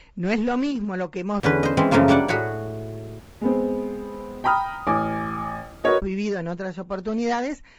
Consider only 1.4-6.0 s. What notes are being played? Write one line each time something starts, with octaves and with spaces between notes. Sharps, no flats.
E2 D3 C#4 B4
C5 D#5
E3 G#3 C4 C#4
F#2 C#3 F3 A3 A#3 F4
G3 A#3 D4 D5 F#5
A2 F#4 G#4 C#5 B5
G#3 B3 C4
G5 A#5 B5 D#6 F6
A1 G#5 D6
F#4 A#4 B4 C#5 D#5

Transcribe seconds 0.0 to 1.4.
no es lo mismo lo que hemos